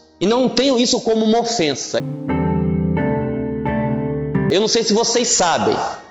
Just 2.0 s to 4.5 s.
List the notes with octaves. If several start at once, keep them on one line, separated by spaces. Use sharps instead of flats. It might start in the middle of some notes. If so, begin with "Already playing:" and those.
Already playing: D3 C4 A4
E2 D3 G3 C4 A4
D2 C3 A3 D4 A4
D2 C3 A3 D4 A4
C3 G3